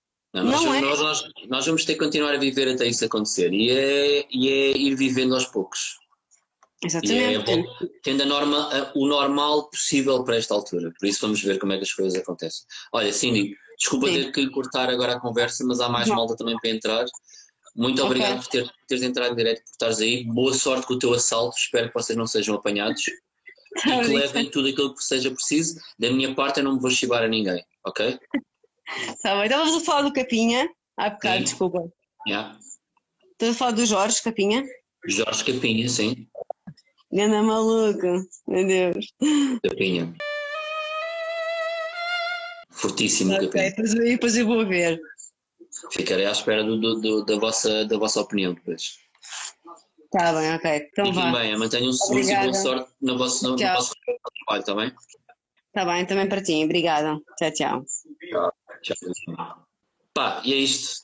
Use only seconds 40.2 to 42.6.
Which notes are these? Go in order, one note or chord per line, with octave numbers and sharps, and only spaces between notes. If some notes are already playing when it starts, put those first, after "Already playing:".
Already playing: D5
D#5
E5
F5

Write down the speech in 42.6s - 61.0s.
Fortíssimo Ok, Capinha. depois, depois eu vou ver. Ficarei à espera do- do- do- da, vossa, da vossa opinião depois. Tá bem, ok. Então Fiquem vá. bem, mantenham-se seguros e boa sorte no vosso, no vosso trabalho, está bem? Tá bem, também para ti. Obrigada. Tchau, tchau. Tchau. Pá, e é isto.